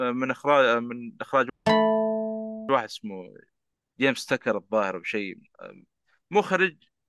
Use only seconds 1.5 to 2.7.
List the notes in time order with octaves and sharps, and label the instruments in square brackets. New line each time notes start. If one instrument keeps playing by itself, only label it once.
[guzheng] A3 B5